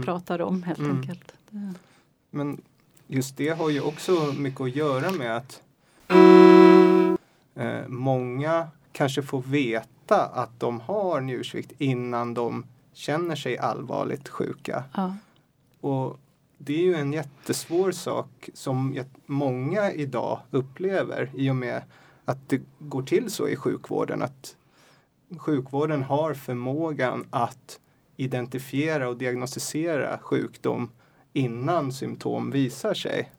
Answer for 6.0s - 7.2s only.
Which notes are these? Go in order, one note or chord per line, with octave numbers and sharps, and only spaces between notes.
F#3 E4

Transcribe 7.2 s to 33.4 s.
eh, många kanske får veta att de har njursvikt innan de känner sig allvarligt sjuka. Ja. Och det är ju en jättesvår sak som många idag upplever i och med att det går till så i sjukvården att sjukvården har förmågan att identifiera och diagnostisera sjukdom innan symptom visar sig.